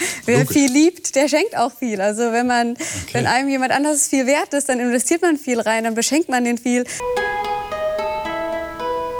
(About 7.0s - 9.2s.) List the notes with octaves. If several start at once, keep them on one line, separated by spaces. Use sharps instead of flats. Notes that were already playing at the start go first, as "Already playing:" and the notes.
Already playing: B4
G#4 G#5
G#4
D#5
A4
E4 E5
E4
B4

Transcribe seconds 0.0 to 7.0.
Wer logisch. viel liebt, der schenkt auch viel. Also wenn man, okay. wenn einem jemand anderes viel wert ist, dann investiert man viel rein, dann beschenkt man den viel.